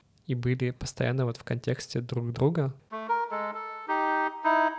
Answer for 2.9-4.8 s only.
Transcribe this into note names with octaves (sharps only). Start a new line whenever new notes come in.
A3
A#4
G#3 A4
A4
D#4 G4
D#4 E4